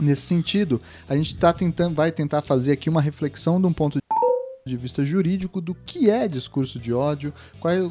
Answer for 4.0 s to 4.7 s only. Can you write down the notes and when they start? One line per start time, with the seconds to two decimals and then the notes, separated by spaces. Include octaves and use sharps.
4.11 A5
4.17 A#5
4.22 B4
4.28 C5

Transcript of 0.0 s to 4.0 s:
Nesse sentido, a gente tá tentando, vai tentar fazer aqui uma reflexão de um ponto